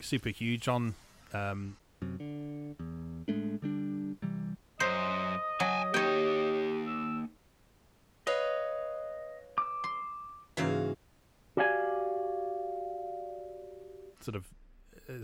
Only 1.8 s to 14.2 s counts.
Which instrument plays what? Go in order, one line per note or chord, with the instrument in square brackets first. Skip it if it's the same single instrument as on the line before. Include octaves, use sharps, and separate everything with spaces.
[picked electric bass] F#2 C3
D3
E2
A2 G#3 A3 D4
D3 G3 D4
C3 E3 G3
[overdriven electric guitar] F#2 [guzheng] C5 [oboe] D#5
[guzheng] F#3 [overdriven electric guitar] G5 G#5
[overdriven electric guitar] A#3 D#4 [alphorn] G4 [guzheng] C#5 G5
[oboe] E6
[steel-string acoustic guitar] B4 C#5 F5 [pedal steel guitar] D#5
[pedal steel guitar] D6 E6
[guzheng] C6
[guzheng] G#2 C#3 E3 [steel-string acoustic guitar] A#3 F#4 F5
[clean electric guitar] F#4 G4 D5 F5 G#5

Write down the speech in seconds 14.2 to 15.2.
sort of uh,